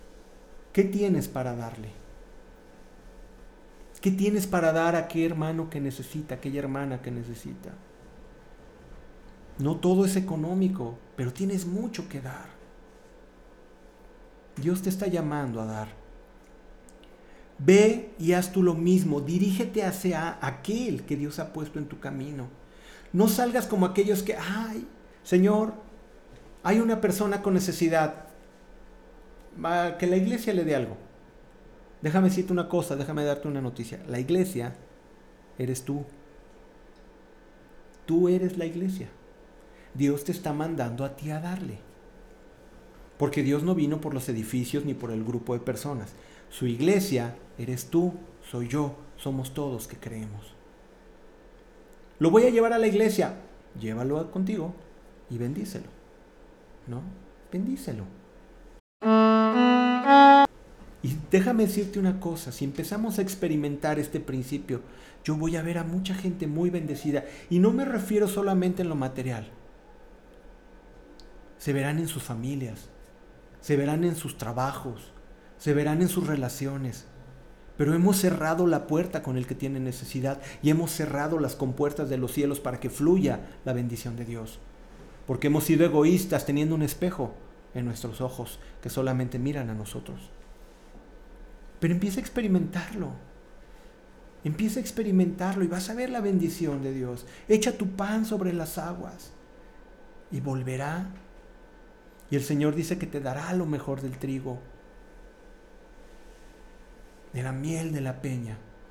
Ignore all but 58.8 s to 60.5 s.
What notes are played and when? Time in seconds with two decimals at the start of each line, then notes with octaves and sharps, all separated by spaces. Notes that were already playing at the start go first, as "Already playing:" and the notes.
59.04 A3
59.56 B3
60.07 C#4